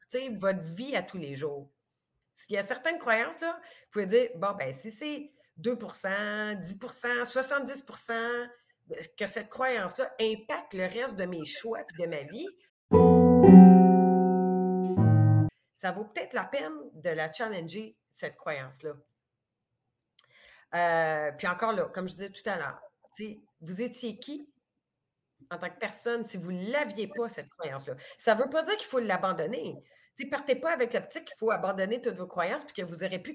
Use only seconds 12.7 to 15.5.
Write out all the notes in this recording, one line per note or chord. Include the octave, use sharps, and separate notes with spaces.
F2 B3 A4 B4
F#3 C4 G4
A2 D#3